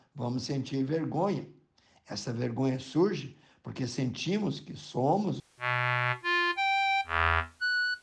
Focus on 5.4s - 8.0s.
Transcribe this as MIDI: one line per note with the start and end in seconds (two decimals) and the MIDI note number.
5.60 6.11 47
6.24 6.51 65
6.57 7.01 79
7.07 7.39 40
7.61 7.93 90